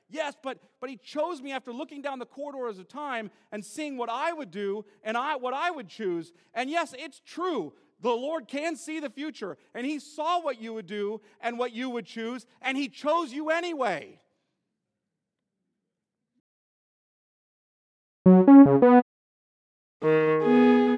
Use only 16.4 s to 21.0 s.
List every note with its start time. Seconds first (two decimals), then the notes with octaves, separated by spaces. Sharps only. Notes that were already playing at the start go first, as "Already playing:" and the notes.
18.26 F#3
18.48 C#4
18.66 C#3
18.82 B3
20.03 D#3
20.43 B3 G#4